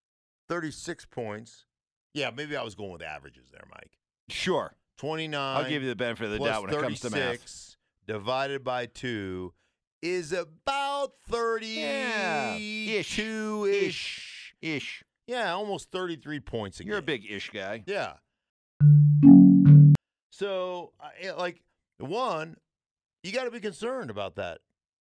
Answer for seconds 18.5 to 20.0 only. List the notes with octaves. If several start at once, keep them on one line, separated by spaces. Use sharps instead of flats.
D3
F#3 A#3 C#4
D3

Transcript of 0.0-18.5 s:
36 points. Yeah, maybe I was going with averages there, Mike. Sure. 29. I'll give you the benefit of the doubt when it comes to math. 36 divided by two is about 32 Yeah, ish. ish. Ish. Yeah, almost 33 points a You're a big ish guy. Yeah.